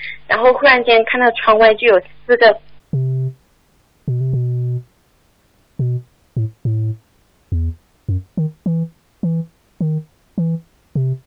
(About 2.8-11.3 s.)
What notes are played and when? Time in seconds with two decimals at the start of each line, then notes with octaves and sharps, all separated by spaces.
2.93 C3
4.08 B2
4.21 C3
4.33 B2
5.79 B2
6.37 A2
6.65 A2
7.52 E2
8.09 F#2
8.37 D#3
8.66 E3
9.23 E3
9.81 D#3
10.38 E3
10.95 C3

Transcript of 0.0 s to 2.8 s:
然后忽然间看到窗外就有四个